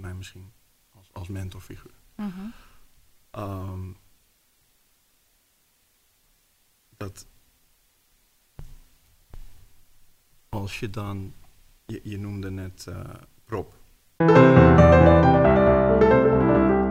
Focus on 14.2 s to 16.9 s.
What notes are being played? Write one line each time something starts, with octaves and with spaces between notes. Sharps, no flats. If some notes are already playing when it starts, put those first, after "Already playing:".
Already playing: E3
A4
C3 C5
E2
E2 D5
C5
E3
D5
C3 G5
D5
C2 E5
D5
C2
A3
A4
C3 C5
A4
C2
E4
D4
C2 E4
G4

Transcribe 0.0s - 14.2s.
mij misschien als, als mentorfiguur. Mm -hmm. um, dat als je dan je, je noemde net uh, Prop.